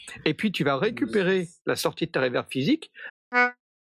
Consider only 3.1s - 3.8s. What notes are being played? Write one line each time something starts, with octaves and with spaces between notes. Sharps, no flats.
B3